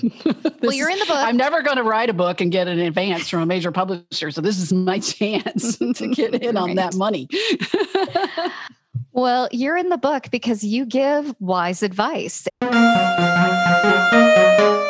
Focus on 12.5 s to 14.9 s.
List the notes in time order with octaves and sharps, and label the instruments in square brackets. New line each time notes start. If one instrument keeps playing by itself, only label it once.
[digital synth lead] B3
[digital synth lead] A#3 [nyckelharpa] F5
[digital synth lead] F#3
[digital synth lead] F3 [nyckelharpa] F5
[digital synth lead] F3
F#3
F3
G#3
F#3
[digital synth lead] A#3 [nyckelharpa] D#5
[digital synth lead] F#3
[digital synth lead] G#3 [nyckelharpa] D5